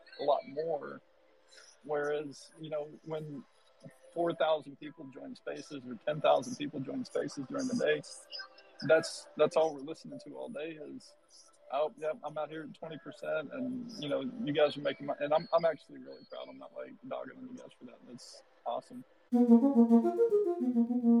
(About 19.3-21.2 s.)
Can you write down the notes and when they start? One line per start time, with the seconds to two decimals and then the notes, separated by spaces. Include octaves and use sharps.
19.32 B3
19.47 A#3
19.61 C#4
19.74 A#3
19.89 A#3
20.03 F4
20.17 A#4
20.31 G#4
20.45 F4
20.60 B3
20.74 A#3
20.88 B3
21.02 A#3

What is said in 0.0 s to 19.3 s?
a lot more. Whereas, you know, when 4,000 people join spaces or 10,000 people join spaces during the day, that's that's all we're listening to all day is, oh, yeah, I'm out here at 20%. And, you know, you guys are making my, and I'm, I'm actually really proud. I'm not like dogging on you guys for that. That's awesome.